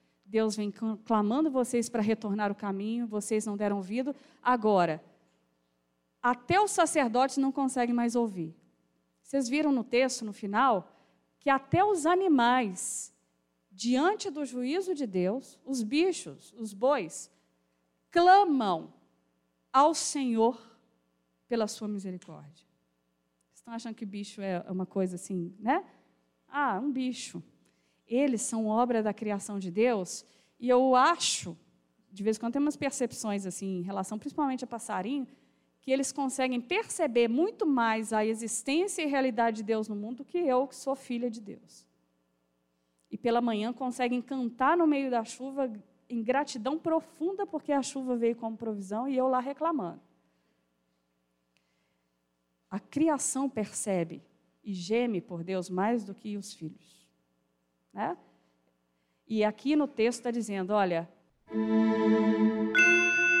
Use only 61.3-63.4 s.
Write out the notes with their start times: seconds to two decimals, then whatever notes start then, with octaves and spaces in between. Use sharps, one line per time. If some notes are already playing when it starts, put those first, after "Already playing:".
61.49 A3 E4 A4
62.75 F4 F#6 C7 E7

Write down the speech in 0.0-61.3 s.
Deus vem clamando vocês para retornar o caminho, vocês não deram ouvido. Agora, até os sacerdotes não conseguem mais ouvir. Vocês viram no texto, no final, que até os animais, diante do juízo de Deus, os bichos, os bois, clamam ao Senhor pela sua misericórdia estão achando que bicho é uma coisa assim, né? Ah, um bicho. Eles são obra da criação de Deus, e eu acho, de vez em quando tem umas percepções assim, em relação principalmente a passarinho, que eles conseguem perceber muito mais a existência e realidade de Deus no mundo do que eu, que sou filha de Deus. E pela manhã conseguem cantar no meio da chuva em gratidão profunda porque a chuva veio como provisão e eu lá reclamando. A criação percebe e geme por Deus mais do que os filhos. Né? E aqui no texto está dizendo: olha,